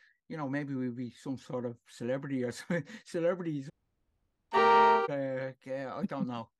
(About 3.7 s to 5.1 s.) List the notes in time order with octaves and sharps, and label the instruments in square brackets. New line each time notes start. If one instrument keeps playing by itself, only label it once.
[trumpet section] A3 A#5 [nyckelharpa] G4 A#4